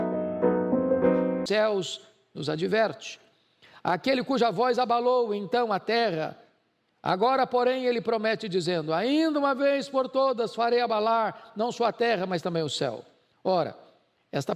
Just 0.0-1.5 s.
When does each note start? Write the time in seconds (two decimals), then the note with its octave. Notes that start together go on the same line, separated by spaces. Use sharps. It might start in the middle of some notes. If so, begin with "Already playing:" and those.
Already playing: F#3 B3 D#4 A4 E5
0.12 D#5
0.42 F#3 B3 D#4 A4 B4
0.72 C4
0.91 C5
1.02 F#3 C4 D#4 B4